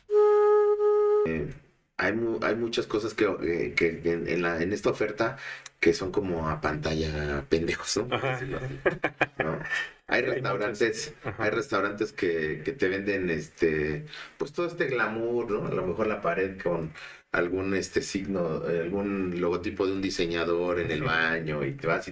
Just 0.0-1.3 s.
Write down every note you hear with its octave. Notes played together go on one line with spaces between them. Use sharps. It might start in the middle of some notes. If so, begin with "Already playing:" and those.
G#4
G#4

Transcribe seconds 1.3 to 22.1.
hay, hay muchas cosas que, que en, la, en esta oferta que son como a pantalla pendejos, ¿no? Hay restaurantes, hay restaurantes que, que, te venden este, pues todo este glamour, ¿no? A lo mejor la pared con algún este signo, algún logotipo de un diseñador en el baño y te vas y